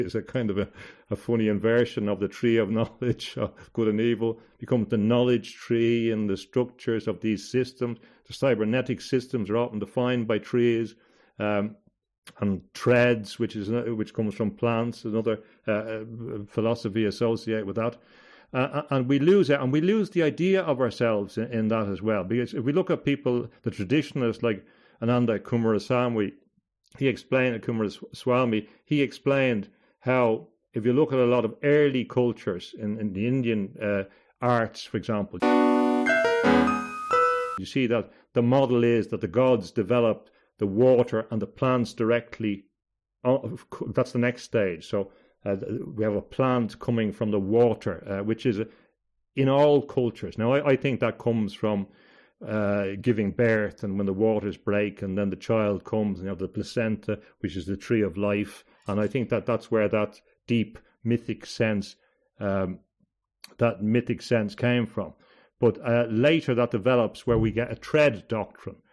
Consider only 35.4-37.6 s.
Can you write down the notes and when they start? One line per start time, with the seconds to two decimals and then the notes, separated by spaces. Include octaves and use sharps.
35.42 B3 D4 F#4
36.06 E5 F#6 G6 C7
36.25 A#4
36.43 E2 G#3 B3 C#4
36.67 D#6
37.11 B4 E6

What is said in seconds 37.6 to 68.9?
you see that the model is that the gods developed the water and the plants directly that's the next stage. So uh, we have a plant coming from the water, uh, which is in all cultures. Now, I, I think that comes from uh, giving birth and when the waters break and then the child comes and you have the placenta, which is the tree of life. And I think that that's where that deep mythic sense, um, that mythic sense came from. But uh, later that develops where we get a thread doctrine